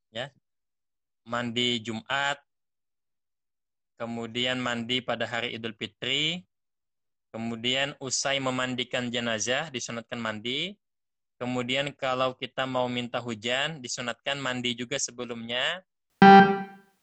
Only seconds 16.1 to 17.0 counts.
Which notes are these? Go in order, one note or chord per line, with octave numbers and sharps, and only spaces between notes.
G3